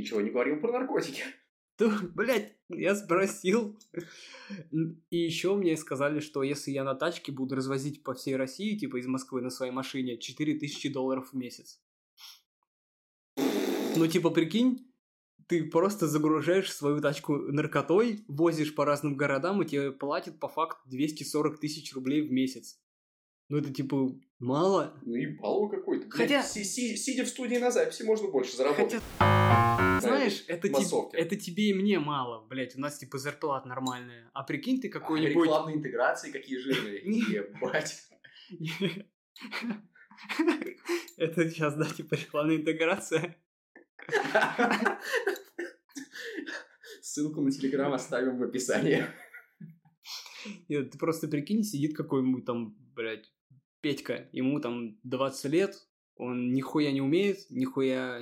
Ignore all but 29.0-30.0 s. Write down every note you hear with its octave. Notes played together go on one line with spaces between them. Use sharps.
G#1
A#2
F#2